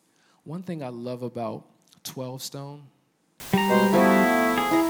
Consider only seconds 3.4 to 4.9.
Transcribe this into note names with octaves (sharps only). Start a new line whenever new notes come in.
G3 A#5
B2 G#3 C5
F3 A3 B3 E4 F#4
G#4
E4 A#5